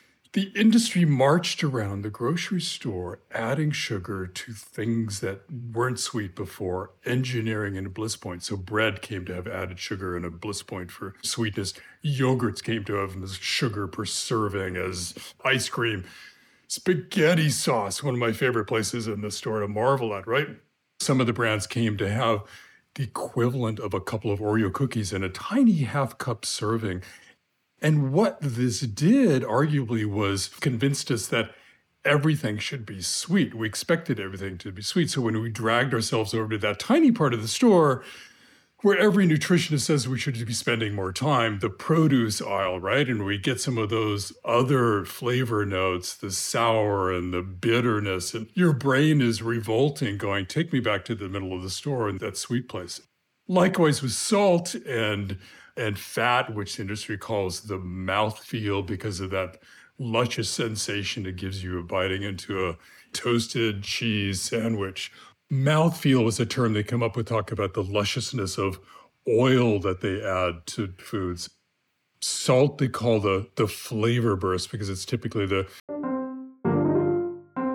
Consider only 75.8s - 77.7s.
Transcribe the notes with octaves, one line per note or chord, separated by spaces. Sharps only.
D4
C4
G2 D3 F3 A#3
D4
D#4
F4
C4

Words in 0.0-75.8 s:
The industry marched around the grocery store adding sugar to things that weren't sweet before, engineering in a bliss point. So bread came to have added sugar and a bliss point for sweetness. Yogurts came to have sugar per serving as ice cream spaghetti sauce, one of my favorite places in the store to marvel at, right? Some of the brands came to have the equivalent of a couple of Oreo cookies in a tiny half cup serving. And what this did, arguably, was convinced us that everything should be sweet. We expected everything to be sweet. So when we dragged ourselves over to that tiny part of the store where every nutritionist says we should be spending more time, the produce aisle, right? And we get some of those other flavor notes, the sour and the bitterness, and your brain is revolting, going, take me back to the middle of the store and that sweet place. Likewise with salt and and fat, which the industry calls the mouth feel because of that luscious sensation it gives you of biting into a toasted cheese sandwich. Mouthfeel was a term they come up with, talk about the lusciousness of oil that they add to foods. Salt they call the the flavor burst because it's typically the